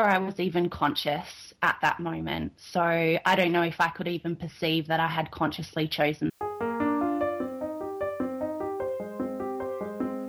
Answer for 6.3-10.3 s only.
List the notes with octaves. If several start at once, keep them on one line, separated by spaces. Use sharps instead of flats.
G#4
A#3
D4
F4
D5
C4
D#4
G4
D5
C4
D#4
G4
C5
G#3
C4
G4
C5
G#3
C4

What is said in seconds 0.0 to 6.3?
I was even conscious at that moment. So I don't know if I could even perceive that I had consciously chosen